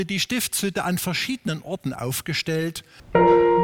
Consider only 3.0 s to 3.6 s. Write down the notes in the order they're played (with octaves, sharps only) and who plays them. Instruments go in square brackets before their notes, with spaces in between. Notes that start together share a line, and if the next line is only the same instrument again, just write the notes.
[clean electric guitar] F3 [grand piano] A#4